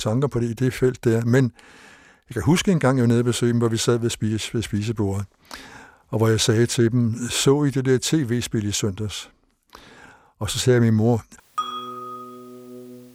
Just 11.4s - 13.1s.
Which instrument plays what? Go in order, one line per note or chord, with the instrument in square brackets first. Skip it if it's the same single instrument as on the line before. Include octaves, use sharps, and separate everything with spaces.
[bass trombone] B2 [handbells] D#6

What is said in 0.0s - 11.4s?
tanker på det i det felt der. Men jeg kan huske en gang, jeg var nede ved hvor vi sad ved, spise, ved spisebordet, og hvor jeg sagde til dem, så I det der tv-spil i søndags? Og så sagde min mor,